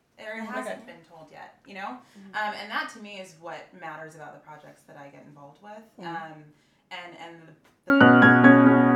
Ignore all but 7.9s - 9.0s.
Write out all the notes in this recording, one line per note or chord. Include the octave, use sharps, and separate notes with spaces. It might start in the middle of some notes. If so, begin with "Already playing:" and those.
Already playing: C#4 F6
B2 F#6
B2 G#6
C#4 G#6
C#4